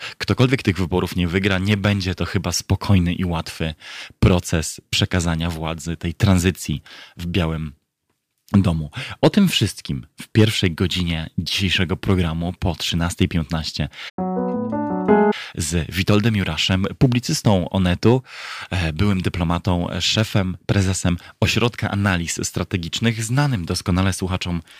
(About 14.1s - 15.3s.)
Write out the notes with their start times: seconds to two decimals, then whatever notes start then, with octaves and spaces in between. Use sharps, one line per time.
14.18 F#3
14.36 B3
14.54 A2
14.72 D4
14.90 F#3
15.08 G#3 A3 G#4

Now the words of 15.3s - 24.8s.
z Witoldem Juraszem, publicystą Onetu, e, byłym dyplomatą, szefem, prezesem Ośrodka Analiz Strategicznych, znanym doskonale słuchaczom